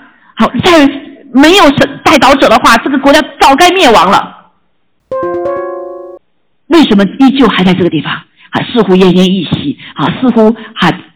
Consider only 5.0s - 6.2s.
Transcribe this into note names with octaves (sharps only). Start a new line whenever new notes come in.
C5
F4
F4
C#5
F#4